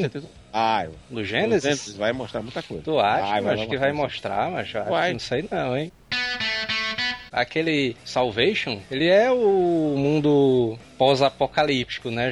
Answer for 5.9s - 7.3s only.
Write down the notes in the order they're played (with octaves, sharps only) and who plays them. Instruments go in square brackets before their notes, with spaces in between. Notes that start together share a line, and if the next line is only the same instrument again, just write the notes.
[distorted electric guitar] B3
A3
A3
B3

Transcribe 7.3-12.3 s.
Aquele Salvation, ele é o mundo pós-apocalíptico, né?